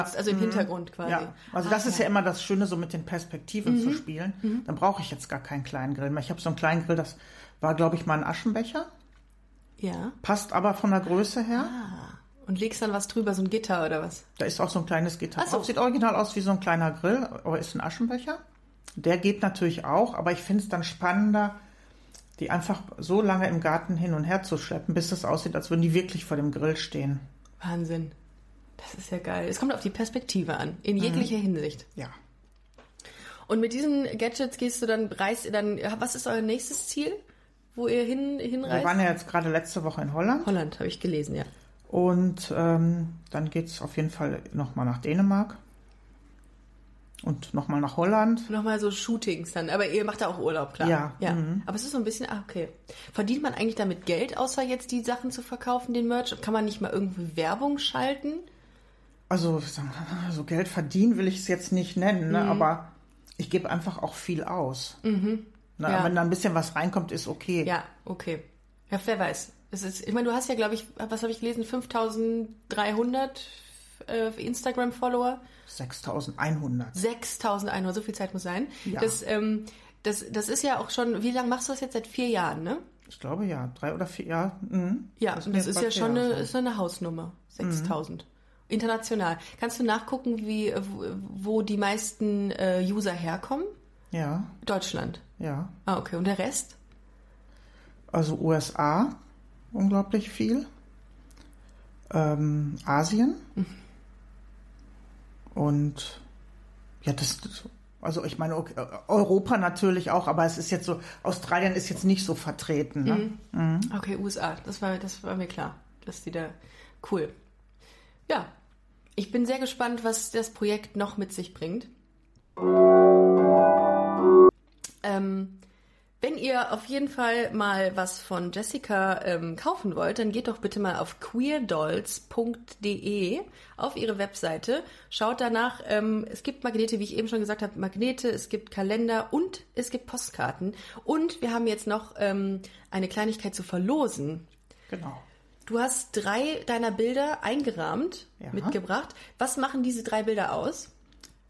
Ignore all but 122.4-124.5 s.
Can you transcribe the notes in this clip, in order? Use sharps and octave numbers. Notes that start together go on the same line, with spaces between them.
F#2 F#3 C5
E5
G5
F#5
D5
G2 E3 G3 C5
B4
D5
F#2 F#3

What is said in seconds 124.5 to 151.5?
Ähm, wenn ihr auf jeden Fall mal was von Jessica ähm, kaufen wollt, dann geht doch bitte mal auf queerdolls.de auf ihre Webseite. Schaut danach. Ähm, es gibt Magnete, wie ich eben schon gesagt habe, Magnete, es gibt Kalender und es gibt Postkarten. Und wir haben jetzt noch ähm, eine Kleinigkeit zu verlosen. Genau. Du hast drei deiner Bilder eingerahmt Ja. mitgebracht. Was machen diese drei Bilder aus?